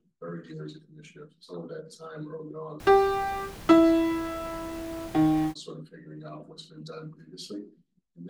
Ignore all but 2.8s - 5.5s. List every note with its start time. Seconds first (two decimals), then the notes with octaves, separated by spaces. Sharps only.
2.87 G4
3.69 E4
5.15 D#3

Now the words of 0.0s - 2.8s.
third year as a commissioner. Some of that time early on,